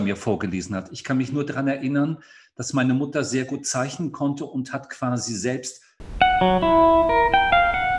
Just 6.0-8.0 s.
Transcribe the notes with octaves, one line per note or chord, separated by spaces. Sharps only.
F#5
F#3
E4
A#4
G5
F5
F#5